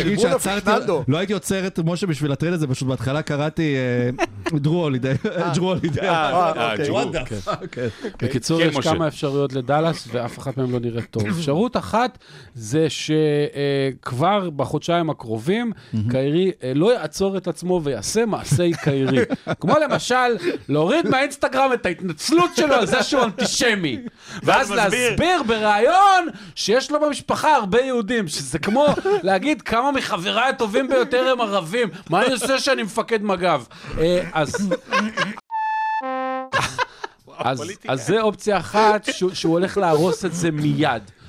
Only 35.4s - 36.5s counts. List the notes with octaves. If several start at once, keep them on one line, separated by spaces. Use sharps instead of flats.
A5
C4